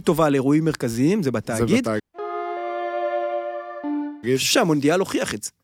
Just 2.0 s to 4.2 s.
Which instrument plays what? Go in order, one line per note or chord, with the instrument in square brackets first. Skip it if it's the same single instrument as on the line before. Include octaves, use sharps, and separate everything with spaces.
[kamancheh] F4 [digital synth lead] G#4
[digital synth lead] D5
D4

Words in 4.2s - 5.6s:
שהמונדיאל הוכיח את זה.